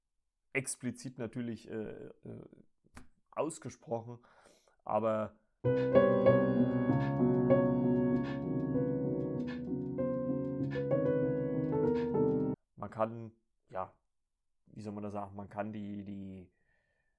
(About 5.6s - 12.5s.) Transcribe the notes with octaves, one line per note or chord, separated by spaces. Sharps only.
C2 B4
C5
B2 G3 C#5
C2 C#5
B2 G3
C#2
B2 F#3
C#2 C#5
B2 F#3
C#2
C3 D#3 F#3
C#2 B4
C3 D#3 F#3
E2
C#3 F#3
E2 C5
C#3 F#3
C#2
B4
C3 D#3 C#5
B4
C#2
C3 D#3
A4
E2 A#4
C3 D#3 G3 A4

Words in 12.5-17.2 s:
man kann, ja, wie soll man das sagen, man kann die, die,